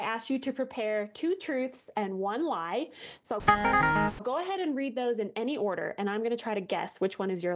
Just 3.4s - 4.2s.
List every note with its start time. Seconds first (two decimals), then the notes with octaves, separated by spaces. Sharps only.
3.48 G#3 G#4
3.64 C4 A#4
3.73 G#4
3.80 D#3 A#4
3.96 G#3